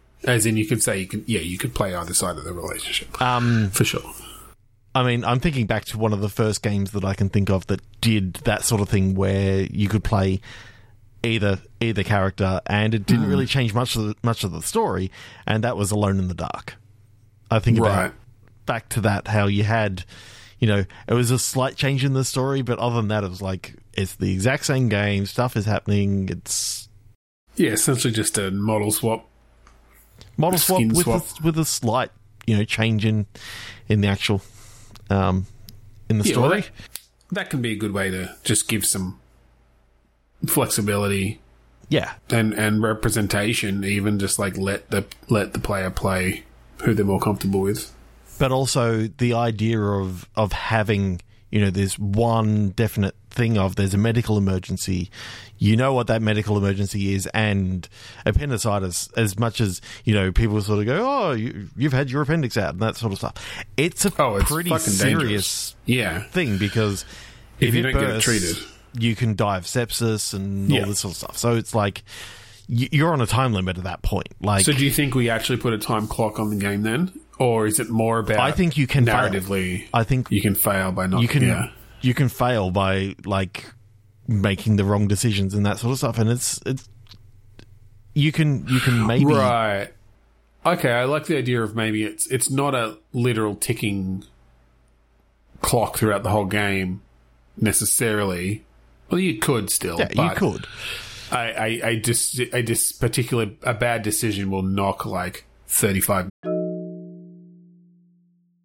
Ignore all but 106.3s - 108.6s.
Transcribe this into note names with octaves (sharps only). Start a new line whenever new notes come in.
F3 D#4 F#4 A4 D#5 E6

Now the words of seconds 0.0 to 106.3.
As in, you could say you can, yeah, you could play either side of the relationship Um, for sure. I mean, I'm thinking back to one of the first games that I can think of that did that sort of thing where you could play either either character, and it didn't really change much of the, much of the story, and that was Alone in the Dark. I think Right. about back to that how you had, you know, it was a slight change in the story, but other than that, it was like it's the exact same game. Stuff is happening. It's Yeah, essentially just a model swap. model swap with swap. A, with a slight, you know, change in in the actual um in the Yeah, well, story. that, that can be a good way to just give some flexibility yeah, and and representation. Even just like let the let the player play who they're more comfortable with. but also the idea of of having you know there's one definite thing of there's a medical emergency you know what that medical emergency is and appendicitis as much as you know people sort of go oh you, you've had your appendix out and that sort of stuff it's a Oh, it's pretty fucking serious dangerous. Yeah. thing because If if, you don't get it treated. You can die of sepsis and Yeah. all this sort of stuff so it's like you're on a time limit at that point like So do you think we actually put a time clock on the game then? Or is it more about I think you can fail. narratively I think you can fail by not you can yeah. you can fail by like making the wrong decisions and that sort of stuff and it's it's you can you can maybe Right. Okay, I like the idea of maybe it's it's not a literal ticking clock throughout the whole game necessarily. Well, you could still. yeah, you could I, I, I just a dis particular a bad decision will knock like thirty five